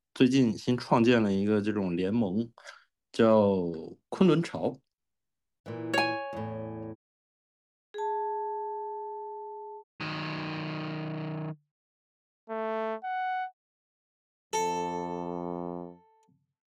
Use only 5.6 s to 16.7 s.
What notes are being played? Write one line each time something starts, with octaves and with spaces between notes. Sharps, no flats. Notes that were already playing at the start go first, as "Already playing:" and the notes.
A#2 E3
C#5 G#5
E2 A2
G#4 A5
D#3 F#3
A3
F#5
F2 A4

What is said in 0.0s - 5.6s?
最近新创建了一个这种联盟，叫昆仑潮。